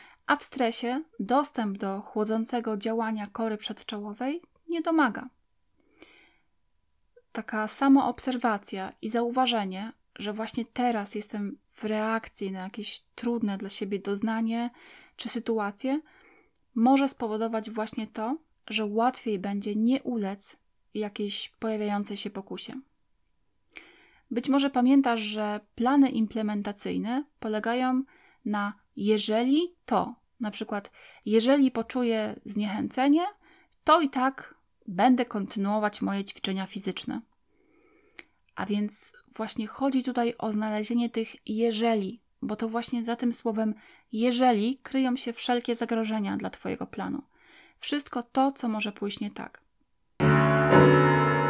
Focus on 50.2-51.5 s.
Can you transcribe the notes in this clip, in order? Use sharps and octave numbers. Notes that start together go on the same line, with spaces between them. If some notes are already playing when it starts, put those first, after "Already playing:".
Already playing: D2 D3 F#3 C#4 F#4
F#2 D3 F#3 B3